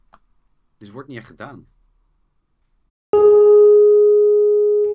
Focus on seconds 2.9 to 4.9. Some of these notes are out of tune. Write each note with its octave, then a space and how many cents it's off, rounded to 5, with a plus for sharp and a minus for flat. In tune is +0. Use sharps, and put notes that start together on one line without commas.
G#4 +5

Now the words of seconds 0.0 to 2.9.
Dus wordt niet echt gedaan.